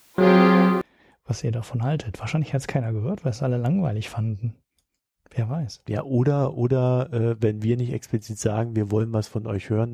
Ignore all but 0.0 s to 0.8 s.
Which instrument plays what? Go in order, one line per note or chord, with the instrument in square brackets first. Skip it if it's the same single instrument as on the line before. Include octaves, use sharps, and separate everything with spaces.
[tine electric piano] F#3 [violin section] C4 F4 G4 [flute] G#4